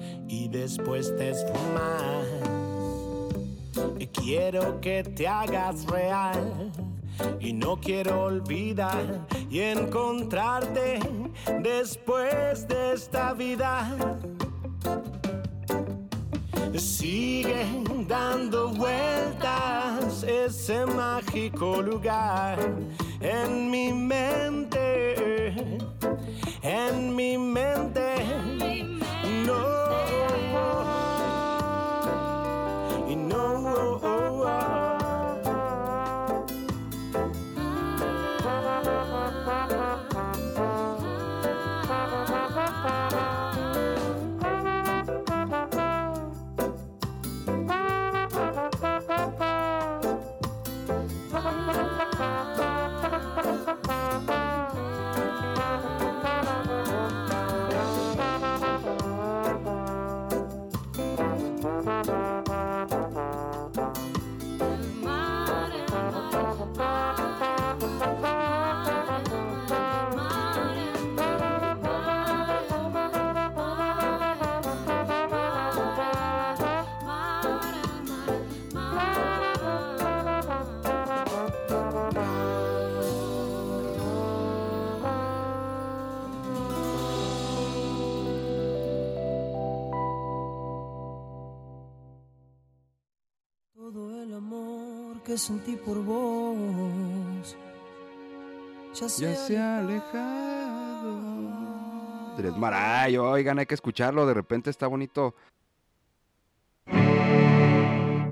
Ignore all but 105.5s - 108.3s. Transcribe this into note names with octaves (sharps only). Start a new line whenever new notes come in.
A2 D3 F#3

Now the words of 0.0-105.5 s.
y después te esfumas. Quiero que te hagas real y no quiero olvidar y encontrarte después de esta vida. Sigue dando vueltas ese mágico lugar en mi mente, en mi mente. Se, ha alejado. Dres Maray, oigan, hay que escucharlo. De repente está bonito.